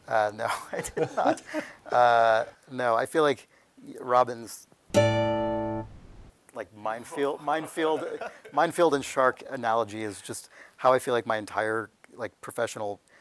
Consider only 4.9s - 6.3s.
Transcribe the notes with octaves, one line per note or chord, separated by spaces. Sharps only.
A2 D5